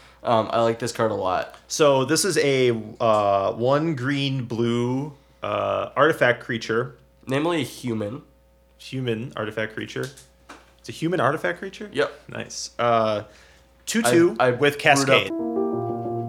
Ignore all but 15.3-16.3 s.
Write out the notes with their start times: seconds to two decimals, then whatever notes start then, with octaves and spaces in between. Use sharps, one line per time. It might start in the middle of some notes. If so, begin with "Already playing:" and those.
Already playing: E4
15.39 A#3
15.56 G4
15.73 A#2
15.89 A#2
16.05 A#2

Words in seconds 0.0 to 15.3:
Um, I like this card a lot. So this is a uh, one green blue uh, artifact creature, Namely, a human. human artifact creature. It's a human artifact creature. Yep. Nice. Uh, two two I, I with brewed Cascade.